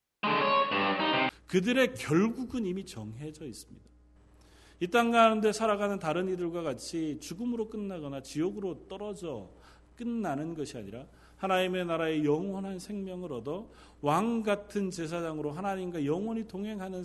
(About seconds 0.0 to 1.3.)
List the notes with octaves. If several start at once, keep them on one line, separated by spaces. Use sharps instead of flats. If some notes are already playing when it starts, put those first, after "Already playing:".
D3 G#3
C#5
G2
D#4
C3